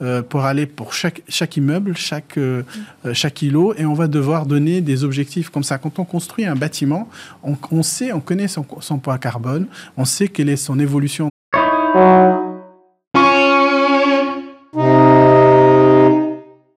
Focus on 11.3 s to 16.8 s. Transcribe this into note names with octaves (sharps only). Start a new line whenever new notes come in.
D#4 E4 C#5
F#3
C#4 F4 C#6
C3 D#4